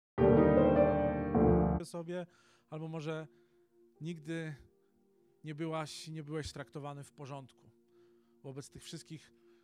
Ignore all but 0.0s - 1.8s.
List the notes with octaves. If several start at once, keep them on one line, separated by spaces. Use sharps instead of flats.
D#2 D3 G3 G4
D#4
C5
D5
D2 D3 F3